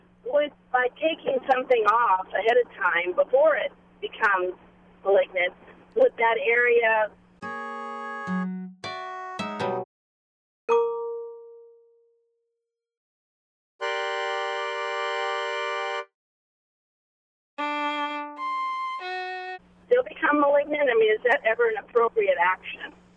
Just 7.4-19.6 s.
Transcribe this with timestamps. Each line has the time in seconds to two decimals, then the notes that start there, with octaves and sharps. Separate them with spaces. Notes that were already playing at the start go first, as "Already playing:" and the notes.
7.42 A#3 G#4 C#5
8.27 F#3
8.84 F#4 D5 E5
9.39 G#3 D#4 C#5 E5 F#5
9.60 B2 F#3 G3
10.69 A#4 A#5 D6
13.81 G4 A#4 D5 G5 C6 F#6
17.58 D4
18.38 C6
19.02 F#4